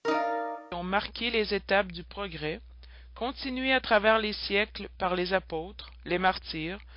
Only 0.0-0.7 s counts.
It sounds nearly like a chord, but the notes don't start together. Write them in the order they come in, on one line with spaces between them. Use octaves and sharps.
A#4 D#4 D5 F5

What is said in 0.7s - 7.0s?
ont marqué les étapes du progrès continués à travers les siècles par les apôtres les martyrs